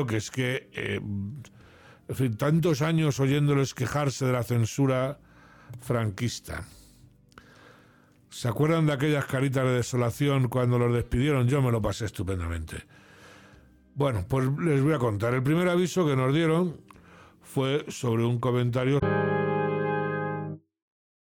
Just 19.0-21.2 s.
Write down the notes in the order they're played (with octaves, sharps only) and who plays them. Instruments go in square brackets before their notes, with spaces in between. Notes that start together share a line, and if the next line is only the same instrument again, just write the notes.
[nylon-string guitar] G#2 D#3 G3 [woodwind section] G#4 C5 G#5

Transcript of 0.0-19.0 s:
que es que, eh, en fin, tantos años oyéndoles quejarse de la censura franquista. ¿Se acuerdan de aquellas caritas de desolación cuando los despidieron? Yo me lo pasé estupendamente. Bueno, pues les voy a contar. El primer aviso que nos dieron fue sobre un comentario